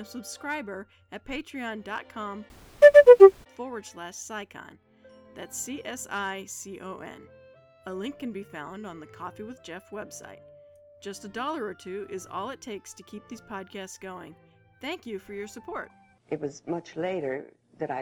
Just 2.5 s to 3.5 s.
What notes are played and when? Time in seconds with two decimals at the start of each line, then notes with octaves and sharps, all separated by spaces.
2.82 D5
2.94 D5
3.07 B4
3.20 G4